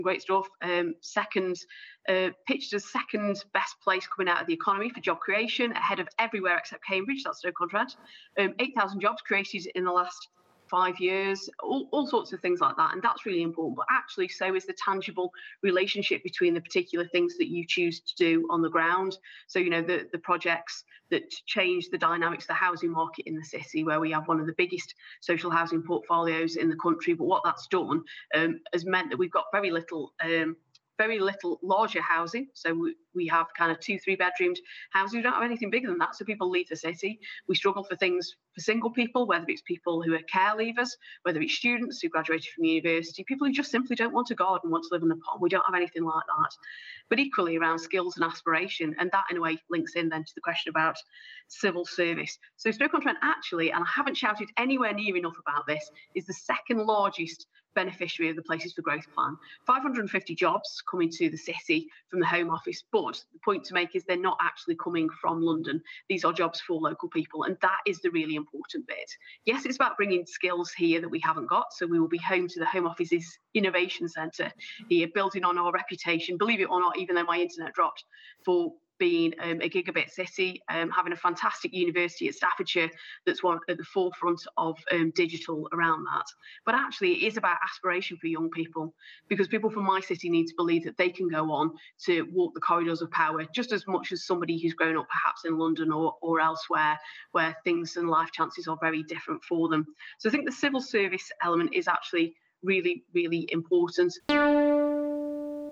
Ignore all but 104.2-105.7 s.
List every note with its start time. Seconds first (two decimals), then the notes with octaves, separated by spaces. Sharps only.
104.29 D4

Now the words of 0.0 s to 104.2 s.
great stuff. Um, second, uh, pitched as second best place coming out of the economy for job creation, ahead of everywhere except Cambridge. That's Stoke-on-Trent. Um, Eight thousand jobs created in the last five years, all, all sorts of things like that. And that's really important. But actually, so is the tangible relationship between the particular things that you choose to do on the ground. So, you know, the, the projects that change the dynamics of the housing market in the city, where we have one of the biggest social housing portfolios in the country. But what that's done um, has meant that we've got very little. Um, very little larger housing. So we, we have kind of two, three bedroomed houses. We don't have anything bigger than that. So people leave the city. We struggle for things for single people, whether it's people who are care leavers, whether it's students who graduated from university, people who just simply don't want to garden, want to live in a pond. We don't have anything like that. But equally around skills and aspiration. And that in a way links in then to the question about civil service. So Stoke-on-Trent actually, and I haven't shouted anywhere near enough about this, is the second largest beneficiary of the Places for Growth plan. 550 jobs coming to the city from the Home Office, but the point to make is they're not actually coming from London. These are jobs for local people, and that is the really important bit. Yes, it's about bringing skills here that we haven't got, so we will be home to the Home Office's Innovation Centre here, building on our reputation, believe it or not, even though my internet dropped, for being um, a gigabit city, um, having a fantastic university at Staffordshire that's one at the forefront of um, digital around that. But actually, it is about aspiration for young people because people from my city need to believe that they can go on to walk the corridors of power just as much as somebody who's grown up perhaps in London or, or elsewhere where things and life chances are very different for them. So I think the civil service element is actually really, really important.